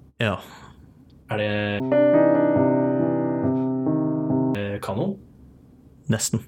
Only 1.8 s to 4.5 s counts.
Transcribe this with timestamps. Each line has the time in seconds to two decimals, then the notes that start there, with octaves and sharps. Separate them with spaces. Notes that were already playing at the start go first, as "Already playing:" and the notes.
Already playing: C3
1.92 D4
2.13 E3 D#4
2.35 D4
2.56 C3
2.99 E3
3.43 C3
3.86 D#3
4.30 C3